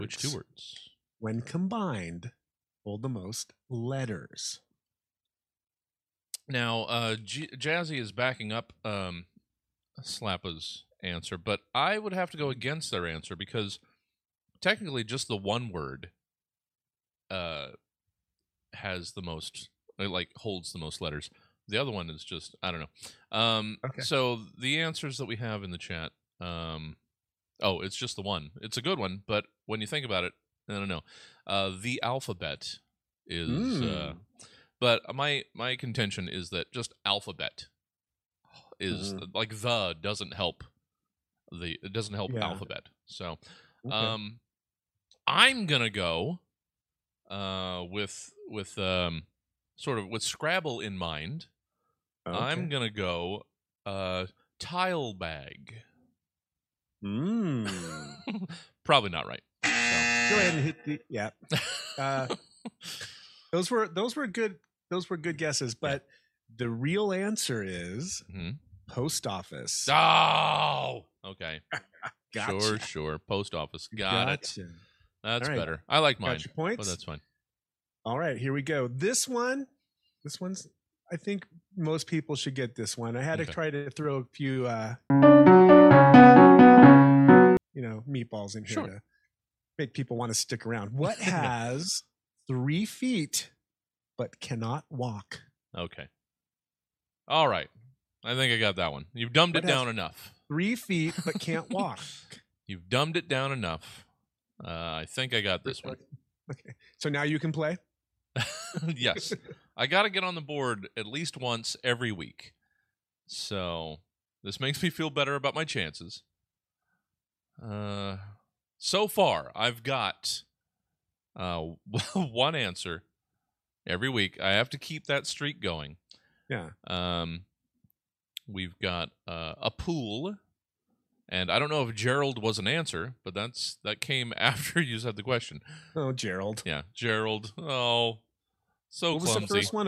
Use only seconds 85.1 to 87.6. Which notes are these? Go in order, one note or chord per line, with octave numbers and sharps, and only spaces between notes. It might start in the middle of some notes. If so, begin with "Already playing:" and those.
Already playing: C#3
D4
F#3
D4
C#3 C#4
B3
F#3 C#4
B3
B3
C#3 C#4
F#3 B3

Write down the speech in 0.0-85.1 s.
Which two words? When combined, hold the most letters. Now, uh, G- Jazzy is backing up um, Slappa's answer, but I would have to go against their answer because technically, just the one word uh, has the most, uh, like, holds the most letters. The other one is just, I don't know. Um, Okay. So the answers that we have in the chat, um, oh, it's just the one. It's a good one, but when you think about it, I don't know. Uh, the alphabet is. Uh, Mm. but my my contention is that just alphabet is Mhm. like the doesn't help the it doesn't help Yeah. alphabet. So Okay. um I'm gonna go uh with with um sort of with Scrabble in mind. I'm gonna go uh tile bag. Mm. Probably not right. Go ahead and hit the yeah. Uh, those were those were good those were good guesses, but the real answer is Mhm. post office. Oh, okay. Gotcha. Sure, sure. Post office. Got it. That's right. better. I like mine. Got your points. But that's fine. All right, here we go. This one, this one's. I think most people should get this one. I had Okay. to try to throw a few, uh,